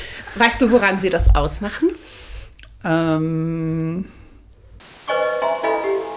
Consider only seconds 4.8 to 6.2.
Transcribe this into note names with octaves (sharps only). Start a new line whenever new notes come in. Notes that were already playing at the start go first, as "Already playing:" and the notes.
B4 C5 D#5 G#5 C#6 D6
D#5
E5 G#5 A#5 C6
E4 A4 D#5 F5 G#5 B5
G4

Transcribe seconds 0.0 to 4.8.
Weißt du, woran sie das ausmachen? Ähm,